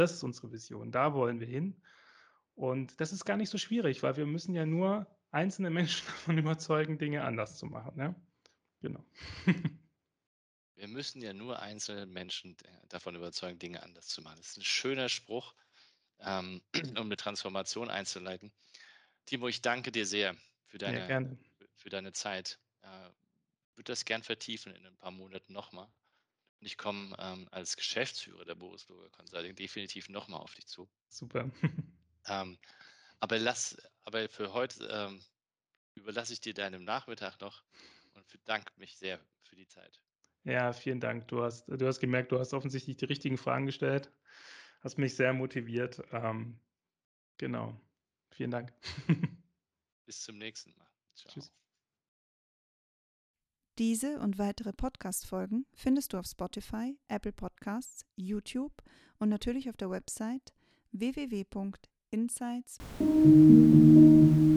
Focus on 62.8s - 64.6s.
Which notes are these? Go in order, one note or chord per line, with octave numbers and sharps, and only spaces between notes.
D#4
D#3
A#3
D#3
D#4
D#3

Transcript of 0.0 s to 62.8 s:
das ist unsere Vision. Da wollen wir hin. Und das ist gar nicht so schwierig, weil wir müssen ja nur einzelne Menschen davon überzeugen, Dinge anders zu machen. Ja? Genau. Wir müssen ja nur einzelne Menschen davon überzeugen, Dinge anders zu machen. Das ist ein schöner Spruch, ähm, um eine Transformation einzuleiten. Timo, ich danke dir sehr für deine, ja, für deine Zeit. Ich äh, würde das gern vertiefen in ein paar Monaten nochmal. Und ich komme ähm, als Geschäftsführer der Boris Luger Consulting definitiv nochmal auf dich zu. Super. ähm, aber, lass, aber für heute ähm, überlasse ich dir deinem Nachmittag noch und bedanke mich sehr für die Zeit. Ja, vielen Dank. Du hast, du hast gemerkt, du hast offensichtlich die richtigen Fragen gestellt. Hast mich sehr motiviert. Ähm, genau. Vielen Dank. Bis zum nächsten Mal. Ciao. Tschüss. Diese und weitere Podcast-Folgen findest du auf Spotify, Apple Podcasts, YouTube und natürlich auf der Website www.insights